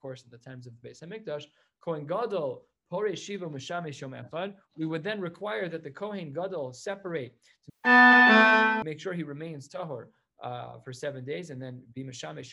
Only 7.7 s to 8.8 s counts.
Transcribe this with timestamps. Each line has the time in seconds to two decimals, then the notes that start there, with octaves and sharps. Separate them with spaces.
7.86 B3 A5
8.28 A3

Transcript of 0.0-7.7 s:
course, in the times of Beis Hamikdash, Kohen Gadol, Pore Shiva Mushamesh Yom Echad, we would then require that the Kohen Gadol separate to